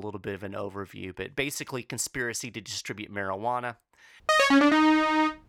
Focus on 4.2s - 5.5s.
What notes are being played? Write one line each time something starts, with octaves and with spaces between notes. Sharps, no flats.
D#5
C#5
C#4
D4
D#4